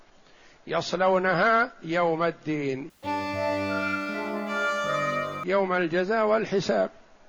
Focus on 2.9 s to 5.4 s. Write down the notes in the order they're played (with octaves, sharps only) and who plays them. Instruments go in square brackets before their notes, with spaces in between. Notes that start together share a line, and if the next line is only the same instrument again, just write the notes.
[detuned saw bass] G2 [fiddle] D4 [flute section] A5
[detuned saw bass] G2 [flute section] D5 E5
[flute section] F6
[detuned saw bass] G#3 [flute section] F4 E5 A5
[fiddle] D5 [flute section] D6 F6
[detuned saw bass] G1 [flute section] C5 D#5 D#6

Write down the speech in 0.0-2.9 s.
يصلونها يوم الدين